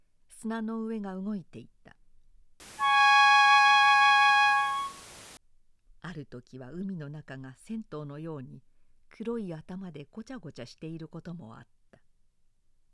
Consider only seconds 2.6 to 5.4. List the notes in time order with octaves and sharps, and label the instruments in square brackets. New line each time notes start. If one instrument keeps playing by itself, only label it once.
[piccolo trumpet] G#5 [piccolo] C#6